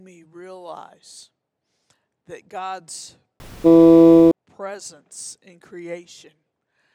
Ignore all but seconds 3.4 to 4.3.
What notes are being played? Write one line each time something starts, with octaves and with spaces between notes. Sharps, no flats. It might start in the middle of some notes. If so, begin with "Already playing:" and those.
E3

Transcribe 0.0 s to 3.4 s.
me realize that God's